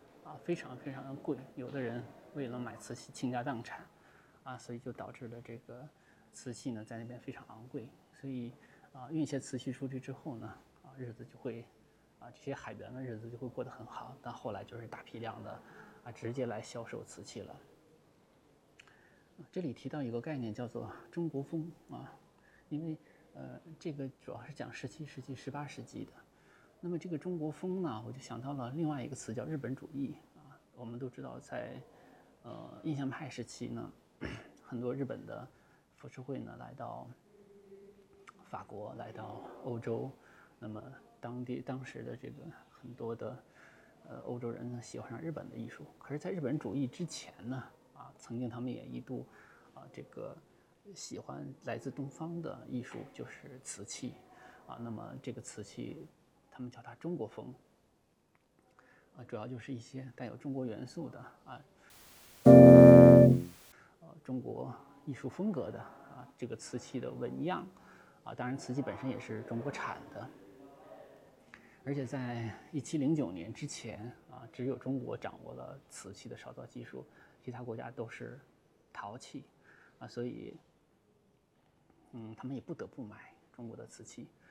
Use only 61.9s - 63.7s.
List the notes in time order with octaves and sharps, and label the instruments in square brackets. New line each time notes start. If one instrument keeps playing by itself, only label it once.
[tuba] F2 [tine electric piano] C3 A#3 [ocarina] D5